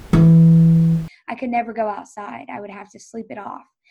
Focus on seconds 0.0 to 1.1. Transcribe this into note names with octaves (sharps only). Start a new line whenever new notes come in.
E3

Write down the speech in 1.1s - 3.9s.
I could never go outside. I would have to sleep it off.